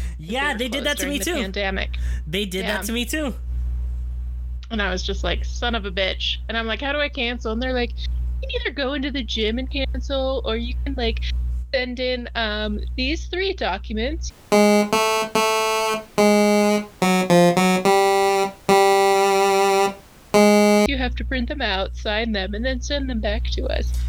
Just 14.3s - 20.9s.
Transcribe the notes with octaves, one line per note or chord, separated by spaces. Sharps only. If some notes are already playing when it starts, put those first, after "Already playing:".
G#3
A3
A3
G#3
F#3
F3
F#3
G3
G3
G#3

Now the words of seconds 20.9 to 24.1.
You have to print them out, sign them, and then send them back to us.